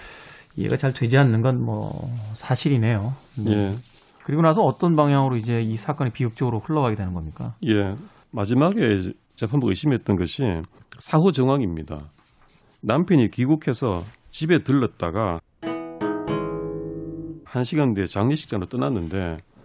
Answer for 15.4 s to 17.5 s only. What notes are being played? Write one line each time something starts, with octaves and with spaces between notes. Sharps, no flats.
E3 B3
G#2 E3 D#4
G#1 D#3 E3 G#3 C#4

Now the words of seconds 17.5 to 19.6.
한 시간 뒤에 장례식장으로 떠났는데